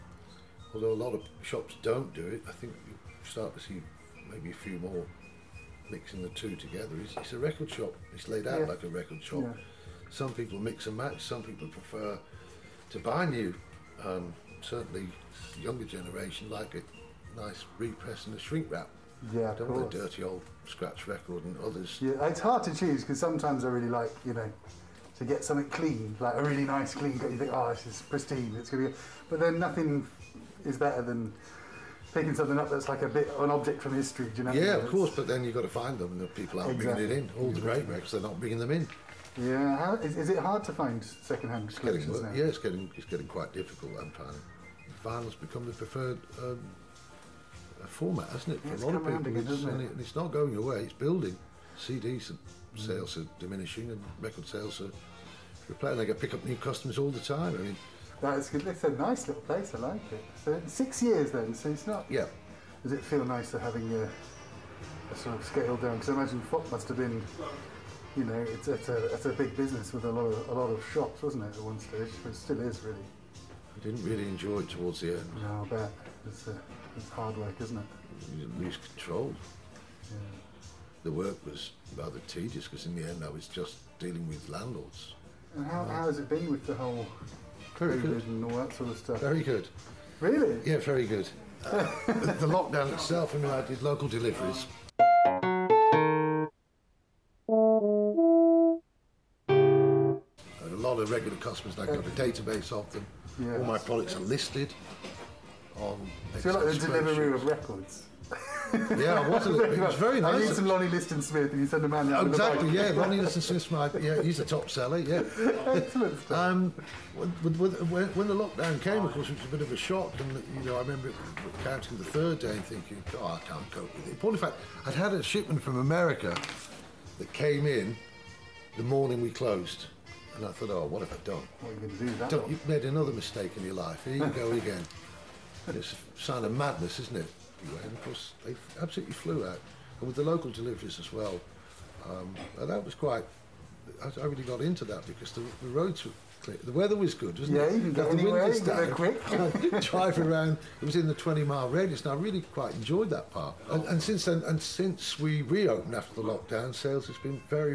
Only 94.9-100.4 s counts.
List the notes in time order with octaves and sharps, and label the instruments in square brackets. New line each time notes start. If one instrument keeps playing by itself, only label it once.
[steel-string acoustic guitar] F5
F#2
F#3
A4
D#3
[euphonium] A3
G#3
E4
[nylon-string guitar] A2 C#3 G4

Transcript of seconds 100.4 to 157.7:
I had a lot of regular customers, and I got a database of them. Yeah. All my products are listed on So like the delivery of records. Yeah, I was a little, it was very nice. I need some Lonnie Liston Smith, and you send a man out Exactly, yeah. Lonnie Liston Smith's my, yeah, he's a top seller, yeah. Excellent stuff. Um, when, when, when, when the lockdown came, of course, it was a bit of a shock, and you know, I remember counting the third day and thinking, "Oh, I can't cope with it." Point of fact, I'd had a shipment from America that came in the morning we closed, and I thought, "Oh, what have I done? what are you going to do that? Don't, you've made another mistake in your life. Here you go again." it's a sign of madness, isn't it? And of course, they absolutely flew out, and with the local deliveries as well. Um, and that was quite. I, I really got into that because the, the roads were clear. The weather was good, wasn't Yeah, it? you can the anywhere, you can quick. drive around. It was in the 20 mile radius, and I really quite enjoyed that part. And, and since then, and since we reopened after the lockdown, sales has been very,